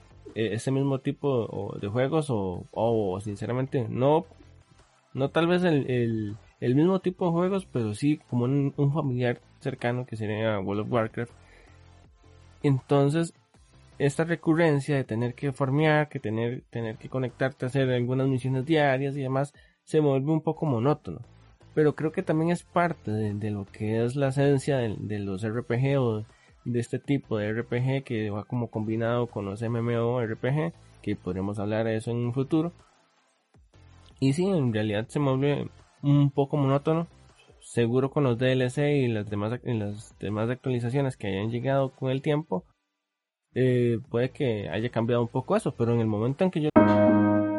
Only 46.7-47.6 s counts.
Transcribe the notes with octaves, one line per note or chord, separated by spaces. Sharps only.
G#2 D#4
G#2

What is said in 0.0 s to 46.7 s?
ese mismo tipo de juegos o, o sinceramente no, no tal vez el, el, mismo tipo de juegos, pero sí como un, familiar cercano que sería World of Warcraft. Entonces, esta recurrencia de tener que farmear, que tener, tener que conectarte hacer algunas misiones diarias y demás, se vuelve un poco monótono pero creo que también es parte de, lo que es la esencia de, los RPG o de este tipo de RPG que va como combinado con los MMORPG, que podremos hablar de eso en un futuro. Y sí, en realidad se vuelve un poco monótono. Seguro con los DLC y las demás, las demás actualizaciones que hayan llegado con el tiempo, eh, puede que haya cambiado un poco eso, pero en el momento en que yo